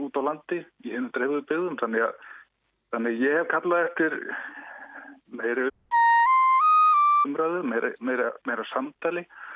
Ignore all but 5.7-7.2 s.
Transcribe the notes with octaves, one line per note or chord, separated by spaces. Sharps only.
A#5
C6
D#6
D6